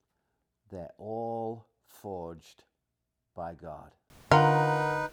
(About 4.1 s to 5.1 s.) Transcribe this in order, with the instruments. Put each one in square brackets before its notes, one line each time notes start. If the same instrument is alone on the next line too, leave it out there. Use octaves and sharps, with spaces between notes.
[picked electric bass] D3 [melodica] D#4 B4 [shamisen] F4 [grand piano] A#4 F#5